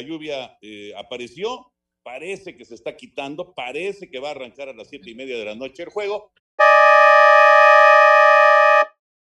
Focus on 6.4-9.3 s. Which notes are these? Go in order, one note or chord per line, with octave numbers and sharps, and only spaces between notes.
D5 D#5 G#5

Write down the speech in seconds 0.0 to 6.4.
lluvia eh, apareció, parece que se está quitando, parece que va a arrancar a las siete y media de la noche el juego,